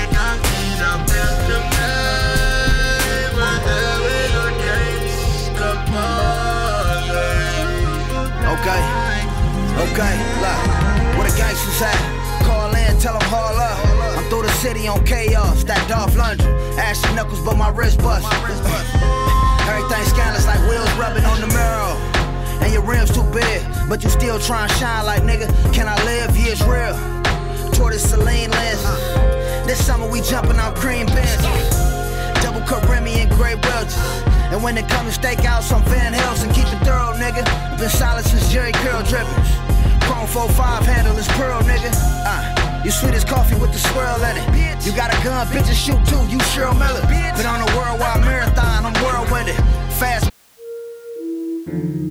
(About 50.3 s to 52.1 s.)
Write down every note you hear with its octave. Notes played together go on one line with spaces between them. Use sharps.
A#4
E4
E4
E2 D3 F3 D#4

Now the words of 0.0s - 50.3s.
Okay, okay, look, where the gangsters at? Call in, tell them haul up. I'm through the city on chaos, that Dolph Lundgren. Ashy knuckles, but my wrist bust. Everything scandalous like wheels rubbing on the mirror. And your rims too big, but you still try and shine like nigga. Can I live? Yeah, it's real. Tortoise Celine lens. This summer we jumping on cream bins. Cut Remy and welches. And when it comes to steakouts on Van Helsing, keep it thorough, nigga. Been solid since Jheri Curl drippings. Chrome 4-5 handle is pearl, nigga. Uh, you sweet as coffee with the swirl in it. You got a gun, bitches shoot too, you Cheryl Miller. Been on a worldwide marathon, I'm whirlwinded. Fast